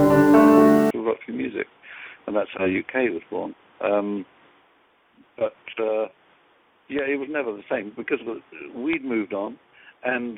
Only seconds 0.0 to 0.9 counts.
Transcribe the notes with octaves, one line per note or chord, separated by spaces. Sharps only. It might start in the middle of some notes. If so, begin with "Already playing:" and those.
Already playing: D3 G3
D4
A3
F#4